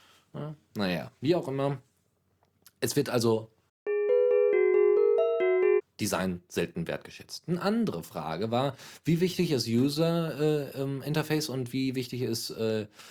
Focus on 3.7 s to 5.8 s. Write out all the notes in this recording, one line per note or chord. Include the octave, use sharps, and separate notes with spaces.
G#4
B4
G#4
F#4
G#4
A#4
E5
F#4
G#4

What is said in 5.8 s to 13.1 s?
Design selten wertgeschätzt. Eine andere Frage war, wie wichtig ist User äh, ähm, Interface und wie wichtig ist äh,